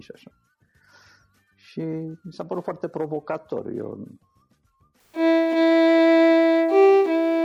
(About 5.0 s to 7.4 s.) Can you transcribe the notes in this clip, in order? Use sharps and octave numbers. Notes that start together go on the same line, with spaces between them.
E4
E4
G4
E4